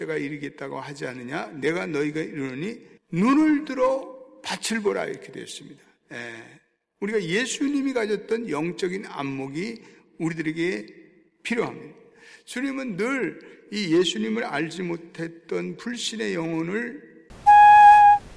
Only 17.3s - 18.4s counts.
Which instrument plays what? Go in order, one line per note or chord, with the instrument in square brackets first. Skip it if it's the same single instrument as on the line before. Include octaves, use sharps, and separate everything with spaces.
[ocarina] G#5